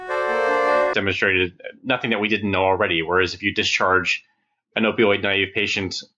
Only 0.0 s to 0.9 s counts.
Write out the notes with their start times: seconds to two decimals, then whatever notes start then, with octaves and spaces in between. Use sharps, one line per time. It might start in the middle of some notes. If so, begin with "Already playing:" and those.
Already playing: F#4
0.09 A4 C5 D5
0.29 A#3
0.48 D4
0.66 F#4